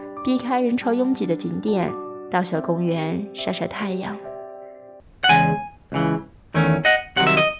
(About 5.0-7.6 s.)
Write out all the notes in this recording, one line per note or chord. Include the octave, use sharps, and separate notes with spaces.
F#5
E2 C#3 G#3 G#5
C#2 C#3 E3
E2 D#3 A3 C#4
D#5 F#5
C2 C3 D#3 F#3 F#5
E5
D#5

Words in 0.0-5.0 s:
避开人潮拥挤的景点，到小公园晒晒太阳。